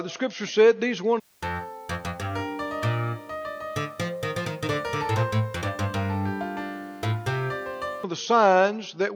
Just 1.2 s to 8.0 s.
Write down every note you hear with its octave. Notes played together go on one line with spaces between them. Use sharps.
F2 A4
F2
F2
G2
A#4
D5
D#5
A#2 D5
D#5
D5
D#5
D3
F3
D#3
F3
D#3
D#3
D3 D5
A#4
D3
A4
A2
A#2 C5
A2
F2
G2 D5
G2 C5
G2 A#4
A4
G4
F4
D4
A2 F4
C3 G4
D5
C5
D5